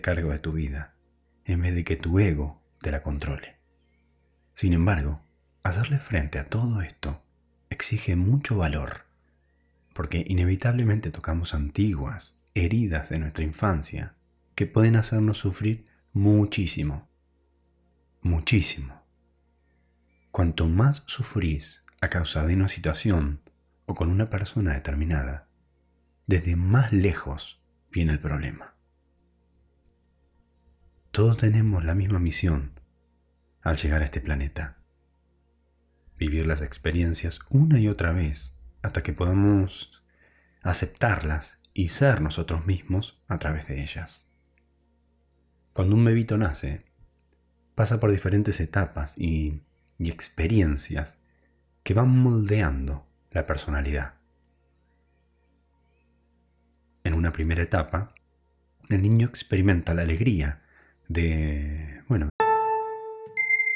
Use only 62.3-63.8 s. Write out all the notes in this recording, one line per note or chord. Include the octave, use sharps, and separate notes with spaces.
A4 A5
C7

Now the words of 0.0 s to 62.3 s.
cargo de tu vida en vez de que tu ego te la controle. Sin embargo, hacerle frente a todo esto exige mucho valor, porque inevitablemente tocamos antiguas heridas de nuestra infancia que pueden hacernos sufrir muchísimo, muchísimo. Cuanto más sufrís a causa de una situación o con una persona determinada, desde más lejos viene el problema. Todos tenemos la misma misión al llegar a este planeta. Vivir las experiencias una y otra vez hasta que podamos aceptarlas y ser nosotros mismos a través de ellas. Cuando un bebito nace, pasa por diferentes etapas y, experiencias que van moldeando la personalidad. En una primera etapa, el niño experimenta la alegría de, bueno,